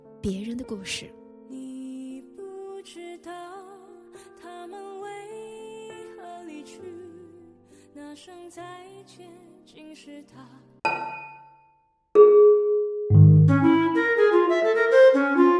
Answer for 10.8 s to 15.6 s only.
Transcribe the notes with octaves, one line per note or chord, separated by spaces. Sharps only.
A5
G#4
G#2 D#3
C#4
E4
A#4
G#4
F4
E5
A4
A#4
C5
C#4
F4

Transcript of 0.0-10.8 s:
别人的故事。你不知道他们为何离去，那声再见竟是他